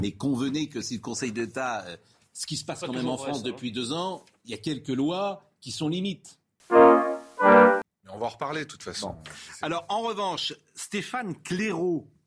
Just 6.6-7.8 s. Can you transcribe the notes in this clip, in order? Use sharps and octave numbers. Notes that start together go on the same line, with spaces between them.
A#3 C#4 F4 A#4 D#5
G3 A#3 D4 G4 B4